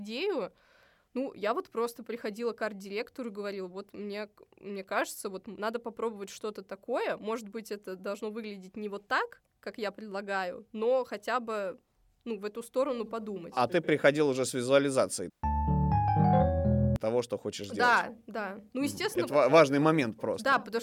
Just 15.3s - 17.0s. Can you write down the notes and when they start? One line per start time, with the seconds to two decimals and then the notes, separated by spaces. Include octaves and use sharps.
15.43 D2 A5
15.68 D3 F#3
15.92 G#2 G#5
16.08 G5
16.16 D#3 G3
16.24 F#5
16.33 C5
16.40 E2 C#5
16.65 B2 G#3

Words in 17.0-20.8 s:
того, что хочешь сделать. Да, да. Ну, естественно... Это важный момент просто. Да, потому